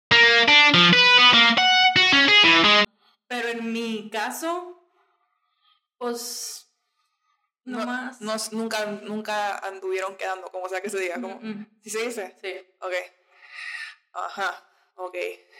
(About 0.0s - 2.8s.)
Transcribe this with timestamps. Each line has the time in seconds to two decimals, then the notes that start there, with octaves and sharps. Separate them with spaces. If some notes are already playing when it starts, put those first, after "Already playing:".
0.12 A#3
0.48 D4
0.74 F3
0.93 B4
1.18 B3
1.34 A#3
1.58 F#5
1.96 F#4
2.12 C#4
2.28 G#4
2.44 E3
2.64 G#3